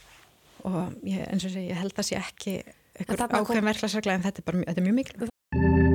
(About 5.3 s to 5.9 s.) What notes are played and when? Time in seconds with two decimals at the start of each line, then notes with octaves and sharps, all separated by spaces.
5.52 E2 C3 G3 A5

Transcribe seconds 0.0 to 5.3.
og ég, eins og sé, ég held að sé ekki ákveðin verklagsregla en þetta er, bara, þetta er mjög mikilvægt.